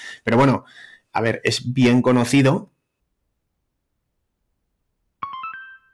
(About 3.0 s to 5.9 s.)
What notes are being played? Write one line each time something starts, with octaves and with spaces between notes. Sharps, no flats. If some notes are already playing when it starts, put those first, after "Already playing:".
C#6
C6
E6
G6